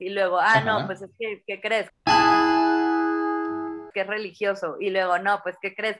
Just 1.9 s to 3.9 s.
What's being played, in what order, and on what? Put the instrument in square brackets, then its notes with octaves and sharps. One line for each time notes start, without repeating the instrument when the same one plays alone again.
[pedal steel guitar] E4 G#4 F#5 [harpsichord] G#5 A5 B5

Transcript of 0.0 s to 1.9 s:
Y luego, ah, no, pues es que, ¿qué crees?